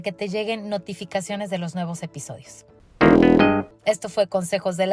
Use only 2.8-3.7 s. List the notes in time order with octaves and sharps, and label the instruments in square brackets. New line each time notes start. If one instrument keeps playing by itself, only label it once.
[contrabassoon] E1 [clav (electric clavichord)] D3 D#3 A#3
[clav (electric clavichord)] B3
G2 G#3 D#5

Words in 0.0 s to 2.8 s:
que te lleguen notificaciones de los nuevos episodios.